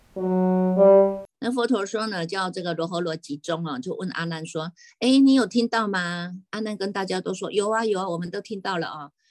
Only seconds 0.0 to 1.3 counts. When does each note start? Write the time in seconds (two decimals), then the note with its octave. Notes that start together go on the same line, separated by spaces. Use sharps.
0.17 F#3
0.76 G3